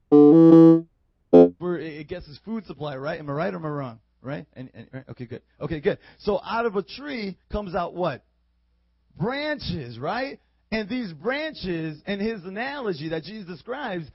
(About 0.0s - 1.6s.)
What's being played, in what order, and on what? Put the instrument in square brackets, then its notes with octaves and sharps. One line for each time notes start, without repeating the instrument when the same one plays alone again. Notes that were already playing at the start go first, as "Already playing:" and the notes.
[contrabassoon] D3
E3
E3
F2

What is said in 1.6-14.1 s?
where it gets its food supply, right? Am I right or am I wrong? Right? And, and right? okay, good. Okay, good. So out of a tree comes out what? Branches, right? And these branches, in his analogy that Jesus describes